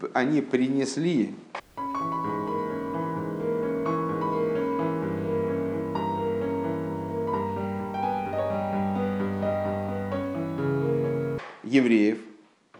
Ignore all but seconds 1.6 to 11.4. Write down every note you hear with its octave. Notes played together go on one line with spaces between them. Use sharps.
C#4 B5
C#6
E3
B5
G#2
B5
A#3 B5
C#4
E3
G#2
A#3
C#4
E3 C#6
G#2
B5
A#3
C#4
E3
G2
A#3
C#4
E3
G2 A#5
A#3
C#4
E3
G2
A#3
B5
G2 A#5
G3
G2
G5
B3 G#5
G2
D#5
C#5
G3
G2
B3
G2
G3 D#5
G2
B3
C#4 C#5
E3
C#3
A#3
C#4